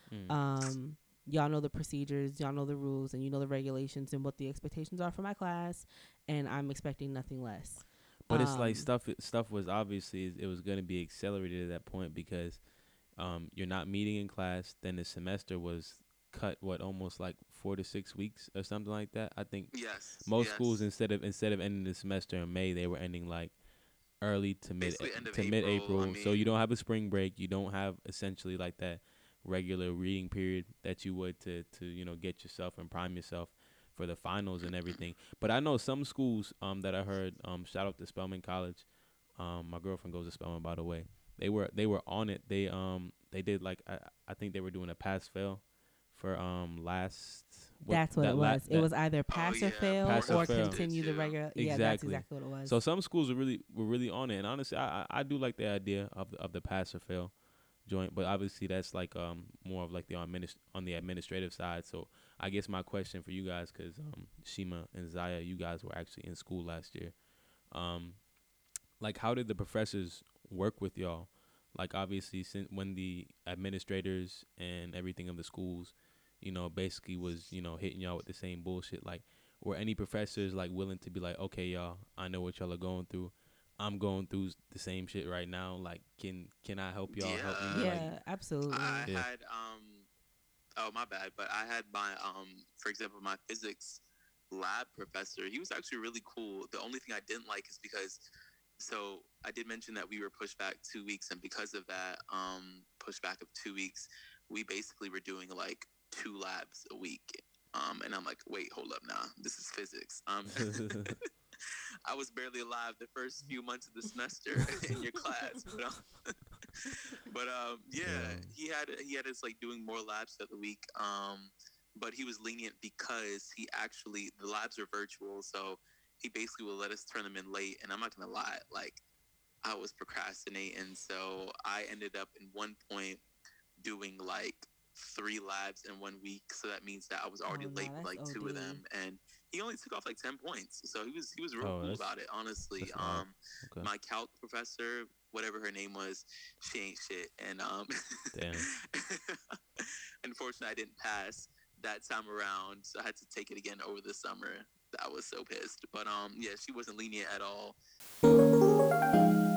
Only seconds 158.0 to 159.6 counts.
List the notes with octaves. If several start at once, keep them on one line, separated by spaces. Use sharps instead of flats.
D#3 A#3 C#4 A#4
C#5
A#4
G4
G#4
C#5
F5
G5
F3 G#3 D#4 F5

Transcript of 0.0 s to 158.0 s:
Mm. Um, y'all know the procedures, y'all know the rules, and you know the regulations and what the expectations are for my class, and I'm expecting nothing less. But it's like Um, stuff. Stuff was obviously it was going to be accelerated at that point because um, you're not meeting in class. Then the semester was cut. What almost like four to six weeks or something like that. I think Yes. most yes. schools instead of instead of ending the semester in May, they were ending like early to mid to mid April. I so you don't have a spring break. You don't have essentially like that regular reading period that you would to to you know get yourself and prime yourself for the finals and everything. But I know some schools um that I heard um shout out to Spelman College. Um my girlfriend goes to Spelman by the way. They were they were on it. They um they did like I I think they were doing a pass fail for um last that's what that it la- was. it was either pass or yeah, fail Pass or, or fail. continue the Yeah. regular. Yeah, that's Exactly. exactly what it was. So some schools were really were really on it, and honestly, I I, I do like the idea of the, of the pass or fail joint, but obviously that's like um more of like the administ- on the administrative side. So I guess my question for you guys, because um Shima and Zaya, you guys were actually in school last year, um, like how did the professors work with y'all? Like obviously, since when the administrators and everything of the schools, you know, basically was you know hitting y'all with the same bullshit. Like, were any professors like willing to be like, okay, y'all, I know what y'all are going through. I'm going through the same shit right now. Like, can can I help y'all? help me? Yeah. Like, absolutely. I Yeah. had um oh my bad, but I had my um for example my physics lab professor. He was actually really cool. The only thing I didn't like is because so I did mention that we were pushed back two weeks, and because of that um pushback of two weeks, we basically were doing like two labs a week. Um, and I'm like, wait, hold up now. This is physics. Um, I was barely alive the first few months of the semester in your class, but um, but um, yeah, Yeah. he had he had us like doing more labs the other week. Um, but he was lenient because he actually the labs were virtual, so he basically would let us turn them in late. And I'm not gonna lie, like I was procrastinating, so I ended up in one point doing like three labs in one week. So that means that I was already Oh, late with that's like two OD. of them, and he only took off like ten points. So he was he was real Oh, cool about it, honestly. Um, okay. my calc professor, whatever her name was, she ain't shit, and um, Damn. unfortunately, I didn't pass that time around, so I had to take it again over the summer. I was so pissed, but um, yeah, she wasn't lenient at all.